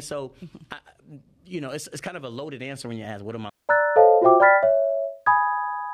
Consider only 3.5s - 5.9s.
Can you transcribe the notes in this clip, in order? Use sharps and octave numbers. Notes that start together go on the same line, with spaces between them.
D5 A#5 E6 F#6 A6
A4 C5 C#5 D#5 F5 A5
F4 F#4 C5 E5 G5 D6
D5 G5 B5 F6 A6 B6
C#5 E5
G#5 B5 D#6 G#6